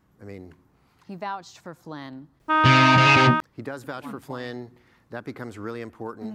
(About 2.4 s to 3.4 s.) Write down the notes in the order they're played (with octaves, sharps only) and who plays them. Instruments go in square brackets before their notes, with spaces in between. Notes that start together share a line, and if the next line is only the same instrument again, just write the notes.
[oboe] D#4
[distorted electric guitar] C3
C3
C#3
C3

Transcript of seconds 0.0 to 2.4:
I mean, he vouched for Flynn.